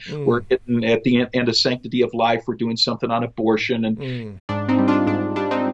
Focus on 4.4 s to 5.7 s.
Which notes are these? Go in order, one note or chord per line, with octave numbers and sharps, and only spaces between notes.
G#2 D4
C4 D#4
G3
D4 F4
G#2 D4
G3 D4
C4 D#4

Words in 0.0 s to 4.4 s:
Mm. We're hitting at the end of sanctity of life. We're doing something on abortion and mm.